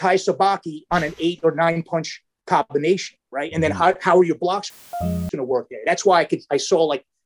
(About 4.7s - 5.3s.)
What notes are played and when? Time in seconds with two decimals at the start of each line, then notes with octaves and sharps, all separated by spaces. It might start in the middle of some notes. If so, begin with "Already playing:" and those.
4.93 F5
5.01 F2 F3 G#3 D#5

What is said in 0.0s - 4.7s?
tai sabaki on an eight or nine punch combination right and then Mhm. how, how are your blocks